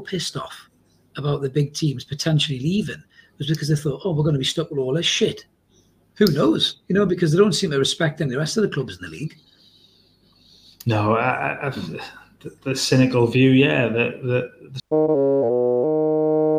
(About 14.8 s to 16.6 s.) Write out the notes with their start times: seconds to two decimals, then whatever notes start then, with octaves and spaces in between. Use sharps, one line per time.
14.91 D#3
15.08 D#3
15.15 C#3
15.43 A#2
15.50 B2
15.84 D#3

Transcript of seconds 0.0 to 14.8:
pissed off about the big teams potentially leaving was because they thought, oh, we're going to be stuck with all this shit. Who knows? You know, because they don't seem to respect any of the rest of the clubs in the league. No, I, I, the, the, cynical view, yeah, that, that